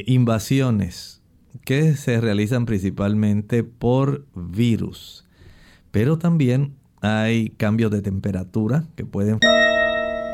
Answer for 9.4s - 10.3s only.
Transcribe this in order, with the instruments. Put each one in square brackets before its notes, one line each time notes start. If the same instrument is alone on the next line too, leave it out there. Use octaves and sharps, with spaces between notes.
[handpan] A#3 D#5 E5 [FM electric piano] A#6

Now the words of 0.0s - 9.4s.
invasiones que se realizan principalmente por virus. Pero también hay cambios de temperatura que pueden